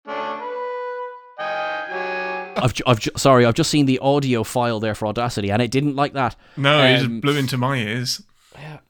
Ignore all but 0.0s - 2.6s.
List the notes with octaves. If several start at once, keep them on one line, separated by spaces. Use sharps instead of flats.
A3 C#4 D4
B4
D#5 G5 G#5
F#3 G4 G#5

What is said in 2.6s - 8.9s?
I've, ju- I've ju- sorry. I've just seen the audio file there for Audacity, and it didn't like that. No, it Um, just blew into my ears.